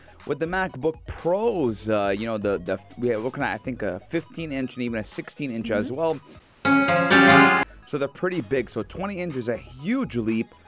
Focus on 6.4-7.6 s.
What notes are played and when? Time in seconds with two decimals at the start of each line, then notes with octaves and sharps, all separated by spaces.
6.65 C#4
6.88 F3
7.10 F#3 C#4 G4 C#5 D5
7.27 G#3 C#4 F4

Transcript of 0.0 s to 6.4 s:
with the MacBook Pros, uh, you know, the the we are looking at I think a 15 inch and even a 16 inch as well.